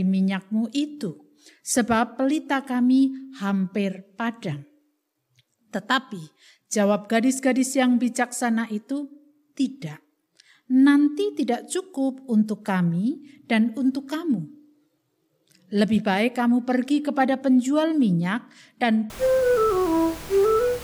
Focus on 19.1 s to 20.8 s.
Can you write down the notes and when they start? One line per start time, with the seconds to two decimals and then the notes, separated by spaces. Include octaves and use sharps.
19.20 C5
19.42 B4
19.57 A4
19.71 F#4
19.86 E4
20.30 G4
20.44 A4
20.60 B4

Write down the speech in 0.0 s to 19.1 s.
minyakmu itu, sebab pelita kami hampir padam. Tetapi jawab gadis-gadis yang bijaksana itu, Tidak, nanti tidak cukup untuk kami dan untuk kamu lebih baik kamu pergi kepada penjual minyak dan